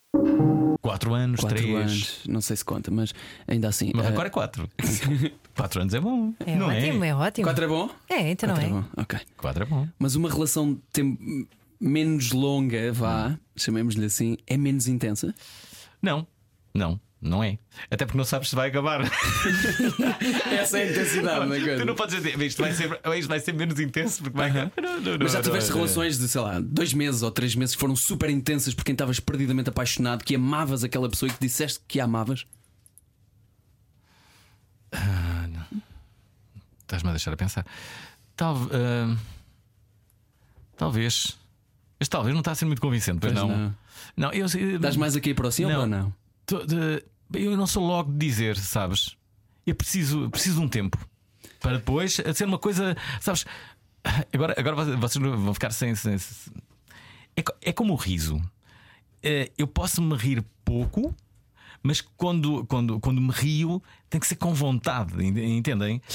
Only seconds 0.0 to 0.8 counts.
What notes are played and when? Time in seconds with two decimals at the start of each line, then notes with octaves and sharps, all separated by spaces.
0.14 C#4
0.39 D#3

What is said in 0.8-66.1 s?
Quatro anos, Quatro três. anos, não sei se conta, mas ainda assim. Mas eh, agora é quatro. quatro anos é bom. É não ótimo, é? é ótimo. Quatro é bom? É, então não Quatro é? bom, ok. Quatro é bom. Mas uma relação tem menos longa, vá, Hum. chamemos-lhe assim, é menos intensa? Não, não, não é. Até porque não sabes se vai acabar. Essa é a intensidade da coisa. Tu não podes dizer, isto vai ser, isto vai ser menos intenso porque vai acabar. Não, não, não, Mas já não, tiveste não, não. relações de, sei lá, dois meses ou três meses que foram super intensas por quem estavas perdidamente apaixonado, que amavas aquela pessoa e que disseste que a amavas? Estás-me a deixar a pensar. Tal, ah, talvez. Este talvez não está a ser muito convincente, pois, Pois não. não. Não, eu Dás mais aqui para o sim ou não? Eu não sou logo de dizer, sabes? Eu preciso, preciso de um tempo para depois ser uma coisa, sabes? Agora, agora vocês- vão ficar sem. sem- sem- É, é como o riso. Eh, Eu posso me rir pouco, mas quando, quando, quando me rio tem que ser com vontade, ent- entendem?